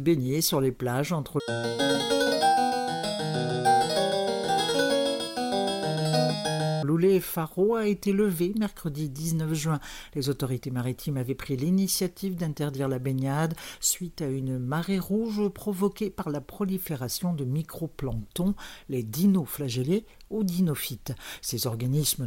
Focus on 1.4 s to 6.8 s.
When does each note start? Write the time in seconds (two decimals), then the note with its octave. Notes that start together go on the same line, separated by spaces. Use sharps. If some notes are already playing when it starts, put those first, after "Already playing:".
Already playing: A#4
1.48 A#2
1.64 A#3
1.79 C#3 G#4
1.89 A#4
1.95 A#3
2.00 G#4
2.10 C#4 A#4
2.20 B4
2.27 A#3
2.32 D#5
2.41 E4 G5
2.57 B3
2.72 B3
2.88 E3
3.04 G#3 E5
3.19 D#3
3.34 B2
3.50 B2
3.65 A#3 G5
3.81 E3 E5
3.90 D#5
3.96 G3 C#5
4.12 G3
4.28 A#3
4.44 E3 G4
4.58 E4 G#4
4.69 A#4
4.74 C#4 B4
4.90 A#3 C#5
5.06 E4
5.20 E4
5.37 B3
5.52 G3
5.67 E4
5.83 D#3
5.98 D#3
6.05 E5
6.13 B3 D#5
6.29 G#3
6.45 D#3 G#5
6.60 D#3